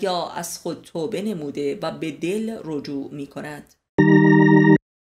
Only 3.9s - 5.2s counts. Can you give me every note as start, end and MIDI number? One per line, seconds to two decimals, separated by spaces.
3.98 4.76 51
3.98 4.76 55
3.98 4.76 63
3.98 4.76 67
3.98 4.76 82
3.98 4.76 94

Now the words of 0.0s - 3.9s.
یا از خود توبه نموده و به دل رجوع می کند